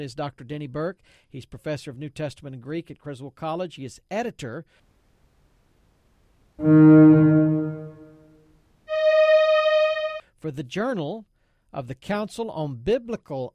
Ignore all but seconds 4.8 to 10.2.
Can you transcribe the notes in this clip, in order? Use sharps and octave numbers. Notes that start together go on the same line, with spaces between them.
D#3
D#5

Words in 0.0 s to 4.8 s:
is Dr. Denny Burk. He's professor of New Testament and Greek at Criswell College. He is editor